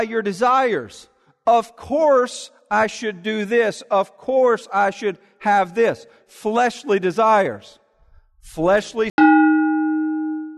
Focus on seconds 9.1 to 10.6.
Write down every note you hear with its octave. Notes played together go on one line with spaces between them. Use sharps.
D#4